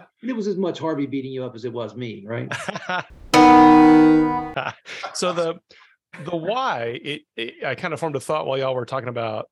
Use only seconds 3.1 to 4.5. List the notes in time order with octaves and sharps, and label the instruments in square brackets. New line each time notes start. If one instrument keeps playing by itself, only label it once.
[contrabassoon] D#3 [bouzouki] B3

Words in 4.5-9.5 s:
so the the why it, it, i kind of formed a thought while y'all were talking about